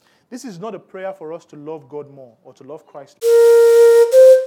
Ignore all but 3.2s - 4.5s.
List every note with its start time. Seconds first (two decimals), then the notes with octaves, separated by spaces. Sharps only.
3.23 A#4
4.12 C5